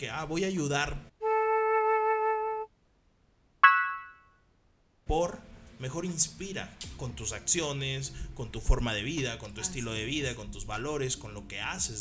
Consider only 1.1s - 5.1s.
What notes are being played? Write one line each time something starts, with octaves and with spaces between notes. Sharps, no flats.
A4 A5
C#6 E6 F#6 G#6 B6 E7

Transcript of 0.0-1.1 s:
que, ah, voy a ayudar